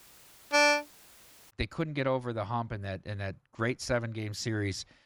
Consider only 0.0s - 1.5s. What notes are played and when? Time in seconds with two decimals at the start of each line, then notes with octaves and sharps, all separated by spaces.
0.53 D4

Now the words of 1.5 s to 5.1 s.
they couldn't get over the hump in that in that great seven game series